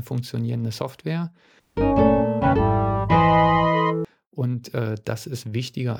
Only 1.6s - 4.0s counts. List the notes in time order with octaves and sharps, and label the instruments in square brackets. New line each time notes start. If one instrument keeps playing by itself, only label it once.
[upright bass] G1 F#2 [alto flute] C#4 [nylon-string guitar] D#4 A#4
[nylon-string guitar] A#2 A3 A4
[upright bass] E1 G#2 [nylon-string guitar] D#2 C#3 [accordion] C#4 B4 [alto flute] G5
[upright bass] G#1 F2 [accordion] G3 [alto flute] E4 [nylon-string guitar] A4
[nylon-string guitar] E3 B4 C5 [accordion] D#5 B5 C6 [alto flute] G#5
[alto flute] A4